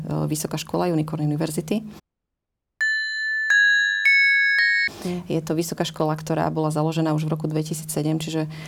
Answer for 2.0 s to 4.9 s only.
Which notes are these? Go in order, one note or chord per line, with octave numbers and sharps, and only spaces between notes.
A6
G#6
C#7
A#6